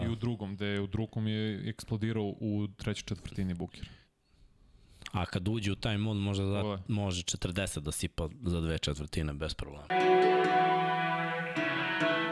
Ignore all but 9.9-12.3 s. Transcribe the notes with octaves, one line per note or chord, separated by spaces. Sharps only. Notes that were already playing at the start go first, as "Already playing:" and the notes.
Already playing: E3 F#3
F#4
A4
F#4
C#3 E4
E3
F#3
E3 A3